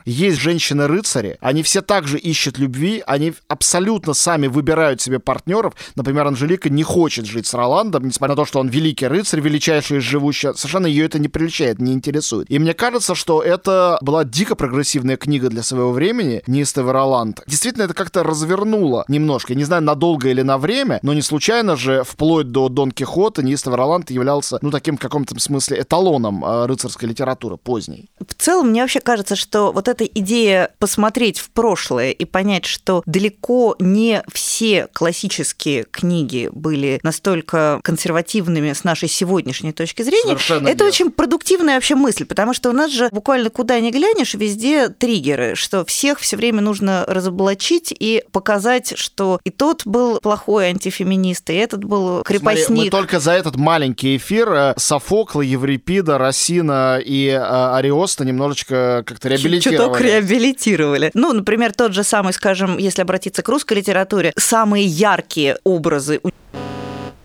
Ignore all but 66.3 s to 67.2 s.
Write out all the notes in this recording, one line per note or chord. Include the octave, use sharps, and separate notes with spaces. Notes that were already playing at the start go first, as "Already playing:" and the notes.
G2 C#3 B3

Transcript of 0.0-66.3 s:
Есть женщины-рыцари, они все также ищут любви, они абсолютно сами выбирают себе партнеров. Например, Анжелика не хочет жить с Роландом, несмотря на то, что он великий рыцарь, величайший из живущих. Совершенно ее это не приличает, не интересует. И мне кажется, что это была дико прогрессивная книга для своего времени, неистовый Роланд. Действительно, это как-то развернуло немножко. Я не знаю, надолго или на время, но не случайно же вплоть до Дон Кихота неистовый Роланд являлся, ну, таким в каком-то смысле эталоном э, рыцарской литературы поздней. В целом, мне вообще кажется, что вот эта идея посмотреть в прошлое и понять, что далеко не все классические книги были настолько консервативными с нашей сегодняшней точки зрения, Совершенно это нет. очень продуктивная вообще мысль, потому что у нас же буквально куда ни глянешь, везде триггеры, что всех все время нужно разоблачить и показать, что и тот был плохой антифеминист, и этот был крепостник. Смотри, мы только за этот маленький эфир э, Софокла, Еврипида, Росина и э, Ариоста немножечко как-то реабилитировали. Чуток реабилитировали. Ну, например, тот же самый, скажем, если обратиться к русской литературе, самые яркие образы у